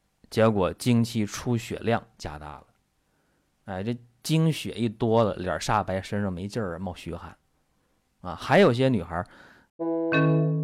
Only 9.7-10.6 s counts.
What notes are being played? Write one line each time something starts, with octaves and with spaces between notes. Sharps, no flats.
E3
D#3 C#4 A4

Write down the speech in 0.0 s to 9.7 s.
结果经期出血量加大了。哎，这经血一多了，脸煞白，身上没劲儿，冒虚汗。啊，还有些女孩，